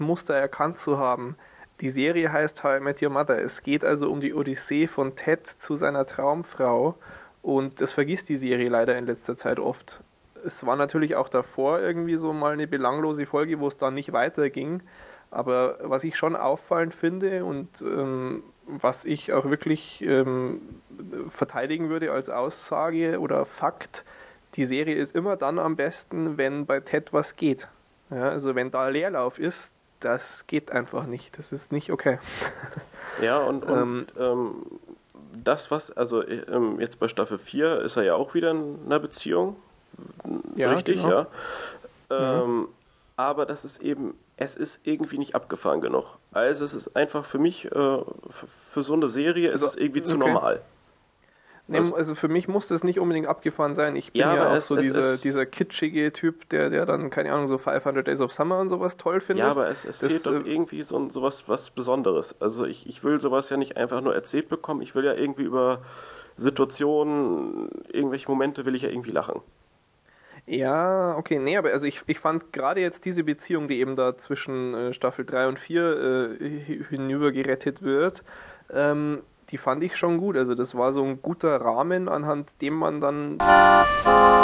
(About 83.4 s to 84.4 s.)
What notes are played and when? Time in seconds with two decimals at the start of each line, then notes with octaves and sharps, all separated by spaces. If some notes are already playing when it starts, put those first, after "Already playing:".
Already playing: G3 D4 F4
83.48 D5
84.04 G#3 C4 F4 D5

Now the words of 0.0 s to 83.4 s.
Muster erkannt zu haben, die Serie heißt How I Met Your Mother. Es geht also um die Odyssee von Ted zu seiner Traumfrau und das vergisst die Serie leider in letzter Zeit oft. Es war natürlich auch davor irgendwie so mal eine belanglose Folge, wo es dann nicht weiterging. Aber was ich schon auffallend finde und ähm, was ich auch wirklich ähm, verteidigen würde als Aussage oder Fakt, die Serie ist immer dann am besten, wenn bei Ted was geht. Ja, also wenn da Leerlauf ist, das geht einfach nicht. Das ist nicht okay. Ja, und, und ähm, ähm das, was, also ähm, jetzt bei Staffel 4 ist er ja auch wieder in einer Beziehung. Ja, Richtig, genau. ja. Ähm, mhm. Aber das ist eben, es ist irgendwie nicht abgefahren genug. Also es ist einfach für mich, äh, für so eine Serie ist also, es irgendwie zu okay. normal. Nee, also für mich muss das nicht unbedingt abgefahren sein. Ich bin ja, ja auch es, so es, dieser, es, dieser kitschige Typ, der, der dann, keine Ahnung, so 500 Days of Summer und sowas toll findet. Ja, aber es, es das, fehlt doch äh, irgendwie so sowas was Besonderes. Also ich, ich will sowas ja nicht einfach nur erzählt bekommen. Ich will ja irgendwie über Situationen, irgendwelche Momente will ich ja irgendwie lachen. Ja, okay, nee, aber also ich, ich fand gerade jetzt diese Beziehung, die eben da zwischen äh, Staffel 3 und 4 äh, hinübergerettet wird, ähm, die fand ich schon gut. Also das war so ein guter Rahmen, anhand dem man dann